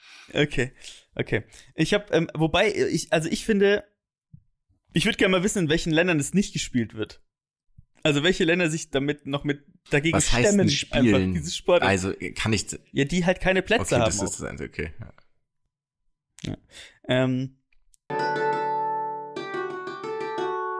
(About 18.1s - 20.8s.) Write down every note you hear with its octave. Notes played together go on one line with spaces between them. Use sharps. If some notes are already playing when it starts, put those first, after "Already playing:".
Already playing: D3 F#3 B3 A4
B4
A4
A4
G4
F#4
F#4
G4
A4
G4
F#4